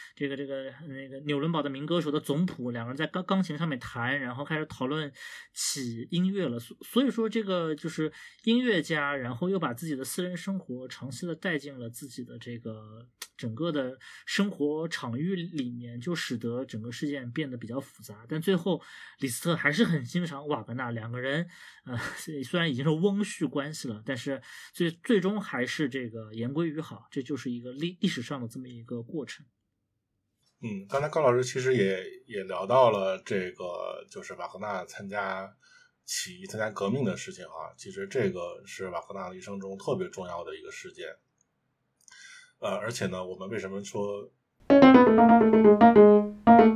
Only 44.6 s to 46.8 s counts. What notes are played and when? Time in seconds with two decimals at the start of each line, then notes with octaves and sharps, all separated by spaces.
44.70 C#4
44.82 C4
44.94 B3
45.07 A3
45.18 A#3
45.29 A#3
45.41 A3
45.53 A3
45.64 G#3
45.81 A#3
45.96 G#3
46.47 A#3
46.59 A3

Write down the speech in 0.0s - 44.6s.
这个这个那个纽伦堡的民歌手的总谱，两个人在钢钢琴上面弹，然后开始讨论起音乐了。所所以说，这个就是音乐家，然后又把自己的私人生活长期的带进了自己的这个整个的生活场域里面，就使得整个事件变得比较。复杂，但最后李斯特还是很欣赏瓦格纳。两个人，呃，虽然已经是翁婿关系了，但是最最终还是这个言归于好。这就是一个历历史上的这么一个过程。嗯，刚才高老师其实也也聊到了这个，就是瓦格纳参加起义、参加革命的事情啊。其实这个是瓦格纳一生中特别重要的一个事件。呃，而且呢，我们为什么说？